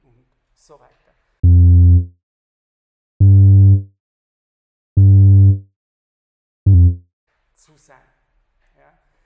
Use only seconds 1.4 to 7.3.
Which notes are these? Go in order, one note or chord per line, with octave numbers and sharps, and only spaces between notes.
F2
G2
G2
G2
F2